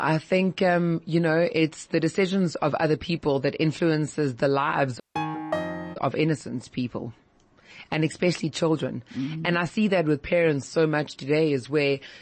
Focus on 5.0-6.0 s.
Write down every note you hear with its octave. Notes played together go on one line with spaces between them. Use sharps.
D#3 G#5
D#3
F2 D#5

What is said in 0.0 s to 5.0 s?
I think, um, you know, it's the decisions of other people that influences the lives